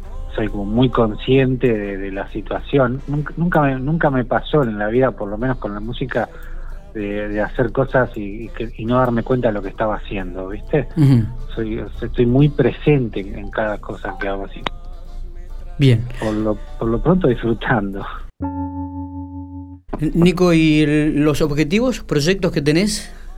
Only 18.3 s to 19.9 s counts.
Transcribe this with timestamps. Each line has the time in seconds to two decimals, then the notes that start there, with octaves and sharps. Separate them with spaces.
18.40 F2 C#4 A5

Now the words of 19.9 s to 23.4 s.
Nico, ¿y el- los objetivos, proyectos que tenés